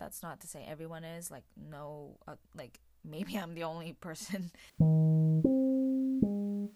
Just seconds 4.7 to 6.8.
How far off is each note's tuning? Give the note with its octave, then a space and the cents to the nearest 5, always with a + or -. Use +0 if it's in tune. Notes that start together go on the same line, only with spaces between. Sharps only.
D#3 +30
C4 +15
G#3 -40